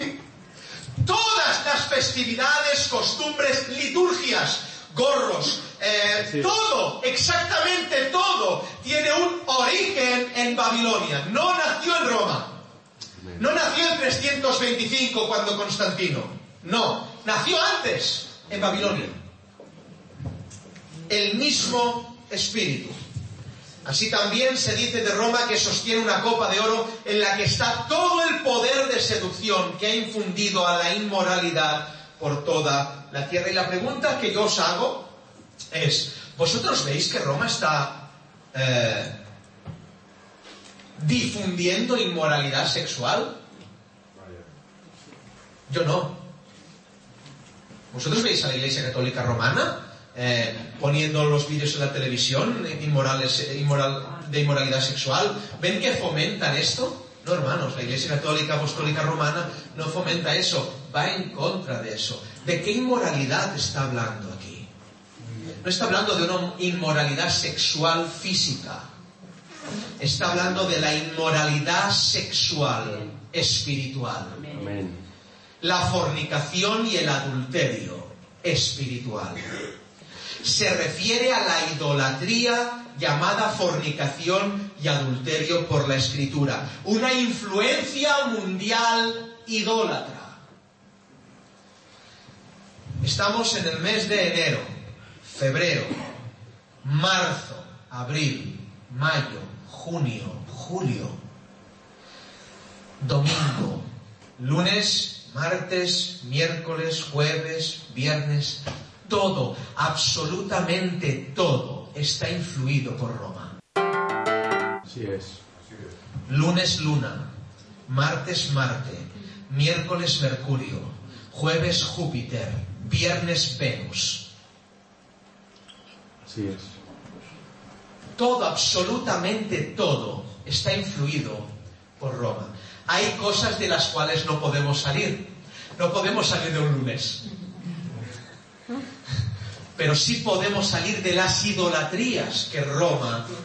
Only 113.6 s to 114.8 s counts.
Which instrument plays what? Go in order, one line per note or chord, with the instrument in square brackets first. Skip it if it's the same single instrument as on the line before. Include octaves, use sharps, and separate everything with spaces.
[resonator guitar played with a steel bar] F3 G3 G4
F3
A2
A2 A3 A4
A2
G3 G4
A2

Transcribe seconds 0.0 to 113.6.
Todas las festividades, costumbres, liturgias, gorros, eh, todo, exactamente todo, tiene un origen en Babilonia. No nació en Roma. No nació en 325 cuando Constantino. No, nació antes en Babilonia. El mismo espíritu. Así también se dice de Roma que sostiene una copa de oro en la que está todo el poder de seducción que ha infundido a la inmoralidad por toda la tierra. Y la pregunta que yo os hago es, ¿vosotros veis que Roma está eh, difundiendo inmoralidad sexual? Yo no. ¿Vosotros veis a la Iglesia Católica Romana eh, poniendo los vídeos en la televisión inmorales, eh, inmoral, de inmoralidad sexual? ¿Ven que fomentan esto? No, hermanos, la Iglesia Católica Apostólica Romana no fomenta eso, va en contra de eso. ¿De qué inmoralidad está hablando aquí? No está hablando de una inmoralidad sexual física, está hablando de la inmoralidad sexual espiritual Amén. la fornicación y el adulterio espiritual. Se refiere a la idolatría llamada fornicación y adulterio por la escritura. Una influencia mundial idólatra. Estamos en el mes de enero, febrero, marzo, abril, mayo, junio, julio, domingo, lunes, martes, miércoles, jueves, viernes, todo, absolutamente todo está influido por Roma.